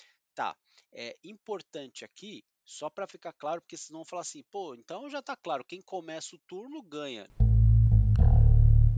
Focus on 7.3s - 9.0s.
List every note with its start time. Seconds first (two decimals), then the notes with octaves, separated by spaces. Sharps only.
7.40 A1
7.92 G#1
8.19 D1